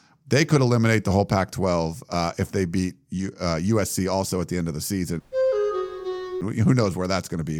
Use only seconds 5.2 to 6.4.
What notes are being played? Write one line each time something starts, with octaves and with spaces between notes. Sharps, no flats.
C5
G#4
F#4
F#4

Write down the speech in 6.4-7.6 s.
Who knows where that's going to be?